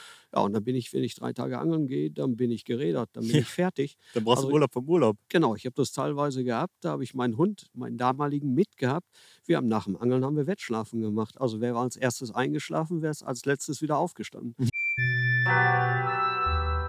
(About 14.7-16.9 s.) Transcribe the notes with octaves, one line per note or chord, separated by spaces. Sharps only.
D7
B2 A6
F#3 G4 B4
E6
D#2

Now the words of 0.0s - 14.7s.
Ja, und dann bin ich, wenn ich drei Tage angeln gehe, dann bin ich gerädert, dann bin ich fertig. Dann brauchst du Also Urlaub vom Urlaub. Genau, ich habe das teilweise gehabt. Da habe ich meinen Hund, meinen damaligen, mitgehabt. Wir haben nach dem Angeln haben wir Wettschlafen gemacht. Also wer als erstes eingeschlafen, wer ist als letztes wieder aufgestanden.